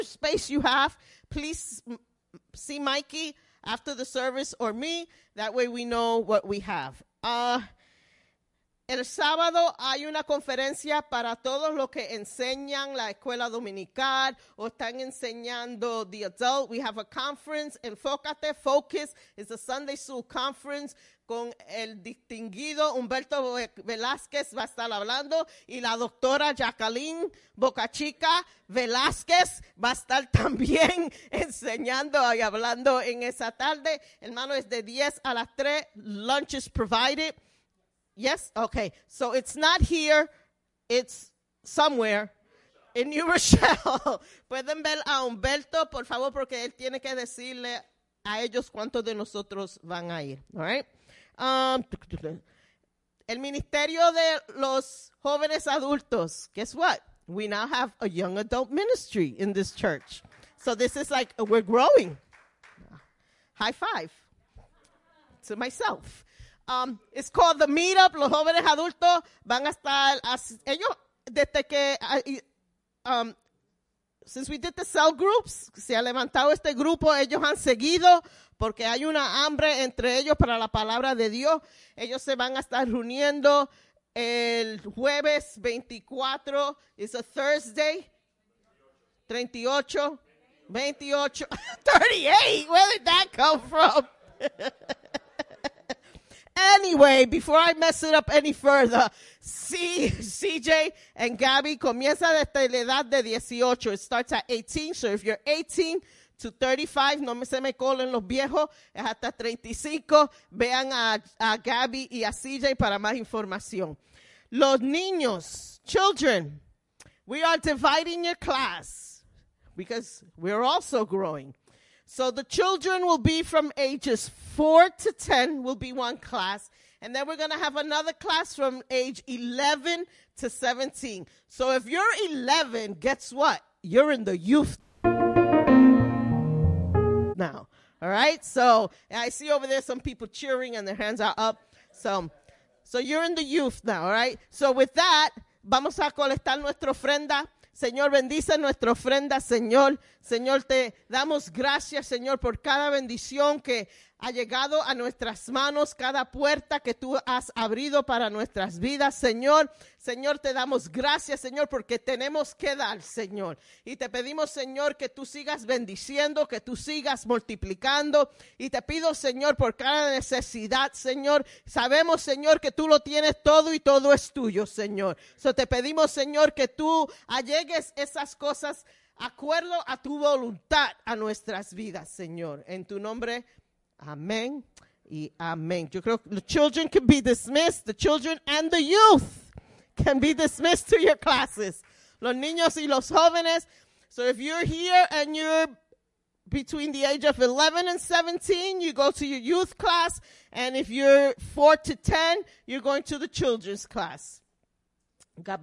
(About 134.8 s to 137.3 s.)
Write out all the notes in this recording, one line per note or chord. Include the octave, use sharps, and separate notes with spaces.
A#2 F4
F4
A#2 F4
D#4
A#3 C4
A#2
D#3
F2
A#2 G#4